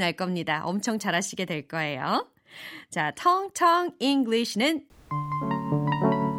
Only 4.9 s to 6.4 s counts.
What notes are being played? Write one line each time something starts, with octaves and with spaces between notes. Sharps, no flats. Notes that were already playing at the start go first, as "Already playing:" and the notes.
D3 C6
C6
F#3 A3 C#4
A#5
D3
B5
A#5
F#3 A3 C#4
B5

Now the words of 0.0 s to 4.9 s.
날 겁니다. 엄청 잘하시게 될 거예요. 자, 텅텅 English는